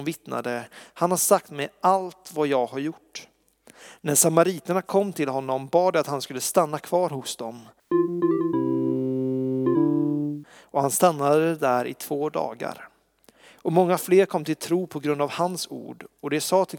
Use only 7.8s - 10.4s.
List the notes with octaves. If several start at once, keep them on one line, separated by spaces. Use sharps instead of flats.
E3 F4
F3
E3 F4
G4
E3 F4
C3 E4
F4
D3 E4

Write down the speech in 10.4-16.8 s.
och han stannade där i två dagar. Och många fler kom till tro på grund av hans ord och det sa till